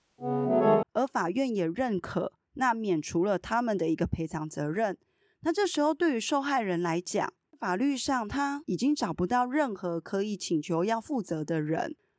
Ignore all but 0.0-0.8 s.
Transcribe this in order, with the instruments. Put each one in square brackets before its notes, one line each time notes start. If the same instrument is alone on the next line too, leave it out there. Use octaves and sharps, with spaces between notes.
[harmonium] C#3 B3
F#3 A3 B3
D#3 G#3 A3 G#4 A4 C#5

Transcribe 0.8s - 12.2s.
而法院也认可，那免除了他们的一个赔偿责任。那这时候，对于受害人来讲，法律上他已经找不到任何可以请求要负责的人。